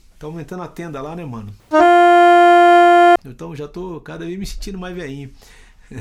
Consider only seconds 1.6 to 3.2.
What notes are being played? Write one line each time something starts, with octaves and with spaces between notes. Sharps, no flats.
D#4
F4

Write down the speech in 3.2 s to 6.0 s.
Então já tô cada vez me sentindo mais velhinho.